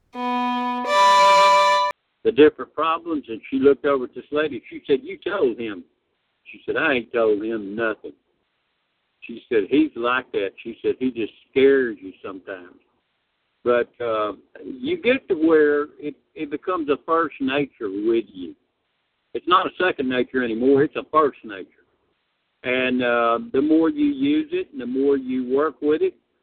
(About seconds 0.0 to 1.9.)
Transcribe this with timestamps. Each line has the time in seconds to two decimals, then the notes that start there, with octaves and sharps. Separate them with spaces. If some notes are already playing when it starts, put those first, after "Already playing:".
0.16 B3
0.87 D5 B5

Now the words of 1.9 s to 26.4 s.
the different problems. And she looked over at this lady. She said, "You told him." She said, "I ain't told him nothing." She said, "He's like that." She said, "He just scares you sometimes." But uh, you get to where it, it becomes a first nature with you it's not a second nature anymore. It's a first nature. And uh, the more you use it, and the more you work with it,